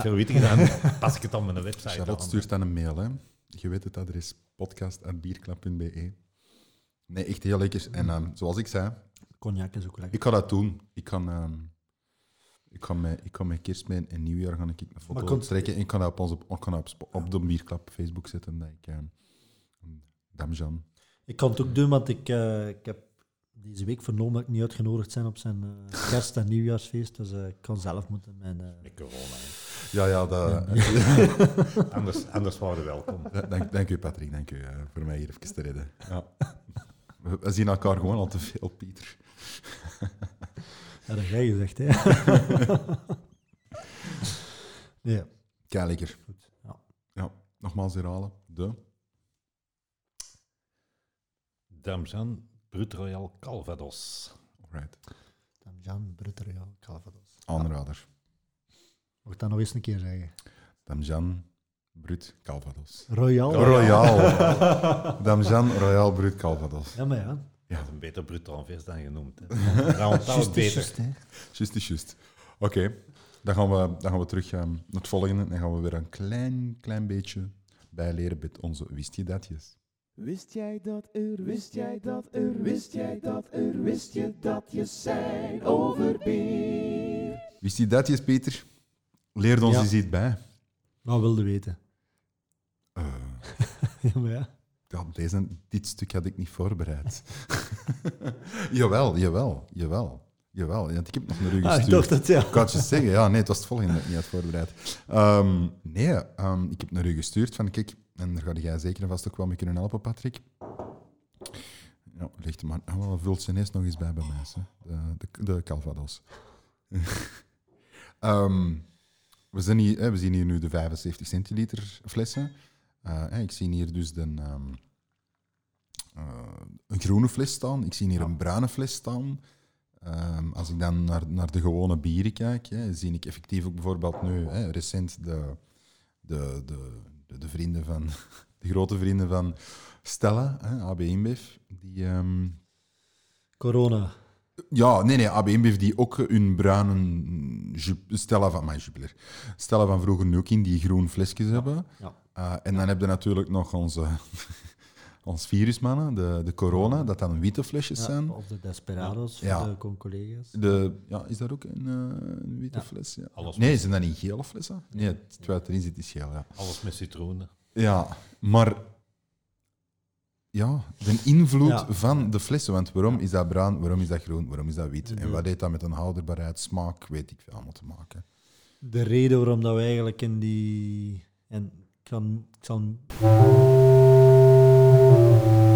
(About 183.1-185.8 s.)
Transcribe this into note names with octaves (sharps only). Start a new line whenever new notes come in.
A2
C3
C3
A#2
A2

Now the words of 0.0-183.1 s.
verwittigen. Dan pas ik het op mijn website Charlotte aan. stuurt dan een mail. Hè? Je weet het adres podcast.bierklap.be. Nee, echt heel lekker. En ehm, zoals ik zei, Cognac is ook lekker. ik ga dat doen. Ik kan, ehm, ik kan, met, ik kan met kerstmis en nieuwjaar gaan ik een foto Maar komt- trekken. En ik kan dat op, onze, kan dat op, op de Bierklap Facebook zetten. Dat ik, ehm, Damjan. Ik kan het ook doen, want ik, eh, ik heb deze week vernomen dat ik niet uitgenodigd ben op zijn eh, kerst- en nieuwjaarsfeest. Dus eh, ik kan zelf moeten mijn... eh, Met corona. hè. Ja, ja, dat, Anders, anders waren we welkom. dank, dank u Patrick, dank u voor mij hier even te redden. Ja. We, we zien elkaar gewoon al te veel, Pieter. Ja, dat heb jij gezegd, hè. nee, Kei lekker. goed. Ja. Ja, nogmaals herhalen. De. Damjan Brut Royal Calvados. Alright. Damjan Brutteriaal Calvados. Aanrader. Mag ik dat nog eens een keer zeggen? Damjan Brut Calvados. Royal? Royal. Damjan Royal Brut Calvados. Ja, maar ja. Dat is een beter Brut Anvers dan genoemd. Is beter. Juist, is juist. Oké, dan, gaan we, dan gaan we terug ehm, naar het volgende. Dan gaan we weer een klein, klein beetje bijleren met onze wist je datjes. Wist jij dat er, wist jij dat er, wist jij dat er, wist je dat je zijn over bier? Wist je datjes, Peter? Leer ons Ja. eens iets bij. Wat wilde weten? Eh, Ja, maar ja. ja, deze, dit stuk had ik niet voorbereid. jawel, jawel, jawel. Jawel, want ik heb nog naar u Ah, gestuurd. ik dacht dat, ja. Ik had je zeggen, ja, nee, het was het volgende dat ik niet had voorbereid. Ehm, nee, ehm, ik heb naar u gestuurd van, kijk, en daar ga jij zeker en vast ook wel mee kunnen helpen, Patrick. Ja, ligt maar, oh, vult ze ineens nog eens bij bij mij, hè. De, de, de Calvados. Ehm, we, zijn hier, hè, we zien hier nu de 75 centiliter flessen. Eh, hè, ik zie hier dus de, ehm, eh, een groene fles staan. Ik zie hier een bruine fles staan. Ehm, als ik dan naar, naar de gewone bieren kijk, hè, zie ik effectief ook bijvoorbeeld nu hè, recent de, de, de, de, de vrienden van, de grote vrienden van Stella, hè, AB InBev, die... ehm, Corona. ja, nee, nee, AB InBev die ook hun bruine Stella van, mijn Jupiler, Stella van vroeger nu ook in die groen flesjes hebben. Ja. Eh, en dan heb je natuurlijk nog onze, ons virusmannen, de, de corona, dat dan witte flesjes Ja, zijn. Of de Desperados, Ja. voor de con-collega's. De, ja, is dat ook een, eh, een witte Ja. fles? Ja. Alles Nee, met- zijn dat niet gele flessen? Nee, het terwijl het erin zit is geel, ja. Alles met citroenen. Ja, maar... Ja, de invloed Ja. van de flessen. Want waarom is dat bruin, waarom is dat groen, waarom is dat wit? En wat heeft dat met een houdbaarheid, smaak, weet ik veel allemaal te maken. De reden waarom dat we eigenlijk in die... En ik, kan, ik zal